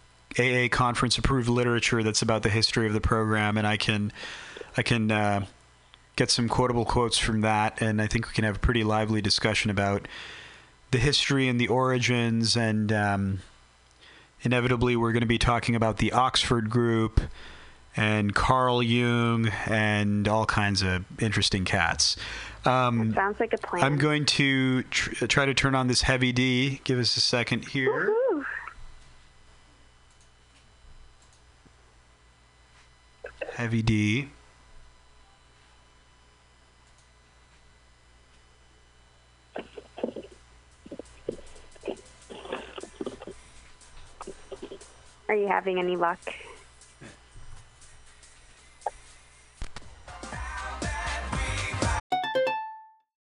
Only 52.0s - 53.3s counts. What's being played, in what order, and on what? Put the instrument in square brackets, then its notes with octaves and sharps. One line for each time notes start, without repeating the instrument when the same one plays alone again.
[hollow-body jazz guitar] F#5
A5
C5
A5